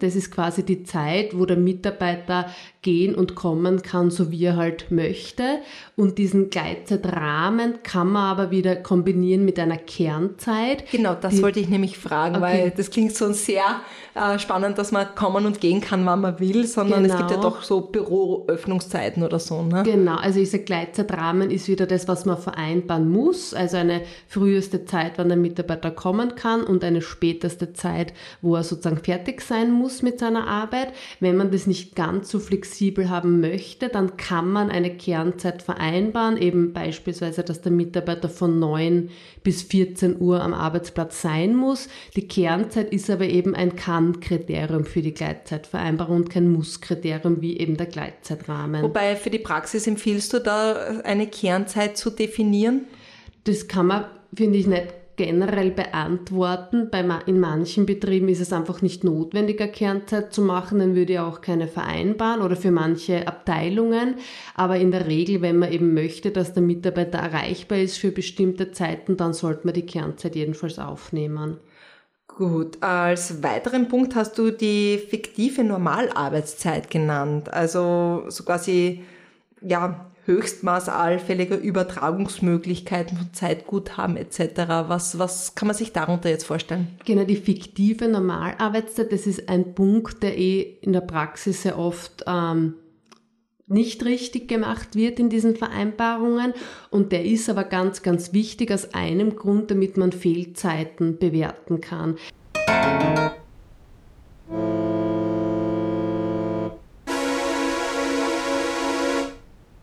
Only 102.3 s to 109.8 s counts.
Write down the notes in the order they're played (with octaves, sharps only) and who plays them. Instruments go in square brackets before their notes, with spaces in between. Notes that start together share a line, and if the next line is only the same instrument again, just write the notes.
[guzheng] D#5
F2 A3 A#4 C5 F#5 A5
C#3
D#3
A#4
[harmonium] A2 F3 E4
[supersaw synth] C#4 E4 F4 A#4 B4 C#5